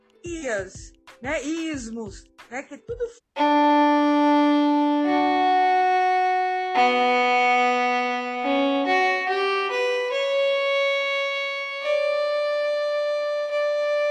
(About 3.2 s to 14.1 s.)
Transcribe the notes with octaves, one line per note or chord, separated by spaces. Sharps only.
D4
F#4
B3
C#4
F#4
G4
B4
C#5
D5
D5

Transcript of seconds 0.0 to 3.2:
ias, né, ismos, né, que é tudo,